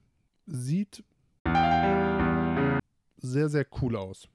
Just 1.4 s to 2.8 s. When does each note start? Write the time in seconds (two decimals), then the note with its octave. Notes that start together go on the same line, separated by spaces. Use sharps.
1.46 E2
1.55 G5
1.63 F5
1.71 G5
1.83 G3
2.19 E2
2.57 C#3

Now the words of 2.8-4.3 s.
sehr, sehr cool aus.